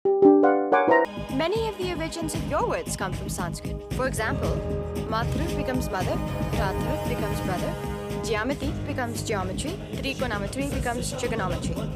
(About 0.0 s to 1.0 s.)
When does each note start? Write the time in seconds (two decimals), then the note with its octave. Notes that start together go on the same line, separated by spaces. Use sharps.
0.05 G4
0.22 D4 G4
0.43 B4 D5 F5 F#5 C6
0.72 A#4 C#5 F#5 G#5 C6 D6
0.88 E4 B4 C5 E5 A#5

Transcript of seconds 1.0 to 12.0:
many of the origins of your words come from Sanskrit. For example, Matru becomes mother, Ratra becomes brother, Geometry becomes geometry, Trigonometry becomes trigonometry.